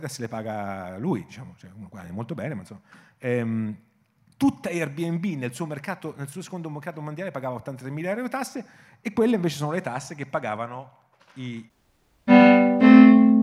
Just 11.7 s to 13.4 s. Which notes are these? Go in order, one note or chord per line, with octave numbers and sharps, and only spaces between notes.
G3 B3
A3 C4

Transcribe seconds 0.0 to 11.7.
tasse le paga lui, diciamo, cioè uno guadagna molto bene, ma insomma. Ehm, tutta Airbnb nel suo, mercato, nel suo secondo mercato mondiale pagava 83.000 euro di tasse e quelle invece sono le tasse che pagavano i,